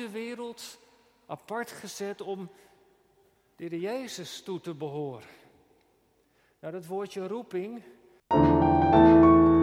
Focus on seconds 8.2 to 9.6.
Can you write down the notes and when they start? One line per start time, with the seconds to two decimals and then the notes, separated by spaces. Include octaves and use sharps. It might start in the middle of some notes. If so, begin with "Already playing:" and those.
8.31 E2 D3 F3 A3 A#5
8.62 G5
8.82 G5
8.92 E2 E3 A3 A5
9.23 C#6